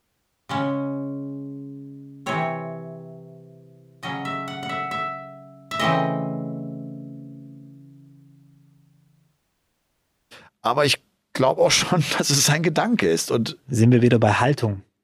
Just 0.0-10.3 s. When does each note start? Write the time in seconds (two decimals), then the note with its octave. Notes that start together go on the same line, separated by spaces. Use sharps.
0.49 C#3 G#3 C#4
2.26 C3 E3 C4 C#5
4.03 C#3 F#3 C#4 D#5
4.25 E5
4.48 F#5
4.63 F#5
4.69 E5
4.91 E5
5.71 E5
5.79 C#3 E3 A3 C4 D#5